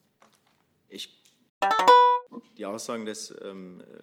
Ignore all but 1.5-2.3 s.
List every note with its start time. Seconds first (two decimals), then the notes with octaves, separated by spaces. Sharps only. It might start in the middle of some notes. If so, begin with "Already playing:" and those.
1.62 G3
1.71 A4
1.79 F#3
1.88 B4